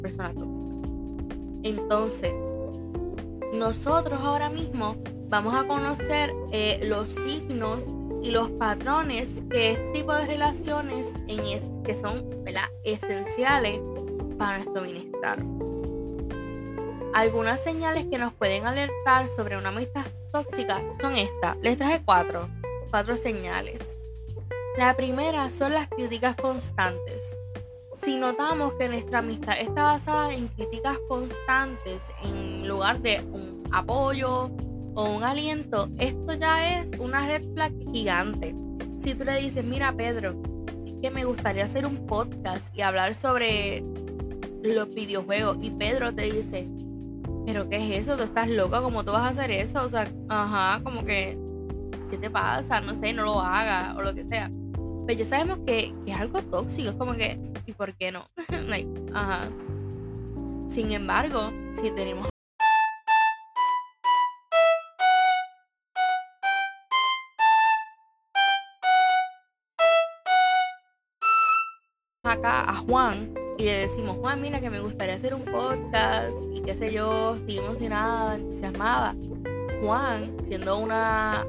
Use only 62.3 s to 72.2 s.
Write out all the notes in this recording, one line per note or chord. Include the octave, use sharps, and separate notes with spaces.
A5
A5
B5
B5
E5
F#5
F#5
G5
C6
A5
G5
F#5
E5
F#5
E6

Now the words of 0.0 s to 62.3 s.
persona tóxica. Entonces, nosotros ahora mismo vamos a conocer eh, los signos y los patrones que este tipo de relaciones en es, que son esenciales para nuestro bienestar. Algunas señales que nos pueden alertar sobre una amistad tóxica son estas. Les traje cuatro, cuatro señales. La primera son las críticas constantes. Si notamos que nuestra amistad está basada en críticas constantes en lugar de un apoyo o un aliento, esto ya es una red flag gigante. Si tú le dices, mira Pedro, es que me gustaría hacer un podcast y hablar sobre los videojuegos y Pedro te dice, pero ¿qué es eso? ¿Tú estás loca? ¿Cómo tú vas a hacer eso? O sea, ajá, como que, ¿qué te pasa? No sé, no lo hagas o lo que sea. Pero ya sabemos que, que es algo tóxico, es como que, ¿y por qué no? ajá. Sin embargo, si tenemos